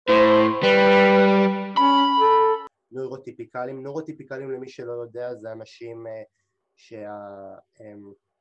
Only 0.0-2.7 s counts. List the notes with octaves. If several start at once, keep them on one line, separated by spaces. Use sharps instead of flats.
A2 C5
G3 B4
C#4 B5
A4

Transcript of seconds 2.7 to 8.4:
נוירוטיפיקליים? נוירוטיפיקליים למי שלא יודע זה אנשים אה, שה...